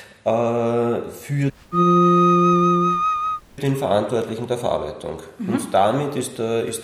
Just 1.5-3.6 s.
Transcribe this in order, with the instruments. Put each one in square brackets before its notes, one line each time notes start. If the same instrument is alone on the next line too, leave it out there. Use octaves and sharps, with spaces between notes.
[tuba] F3 [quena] D#6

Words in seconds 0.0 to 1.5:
für